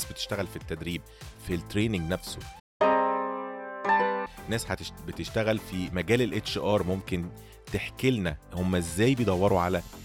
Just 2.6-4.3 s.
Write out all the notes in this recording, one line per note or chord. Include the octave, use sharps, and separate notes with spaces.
G3 C4 G#4 D#5 A#5
G3 A5
B4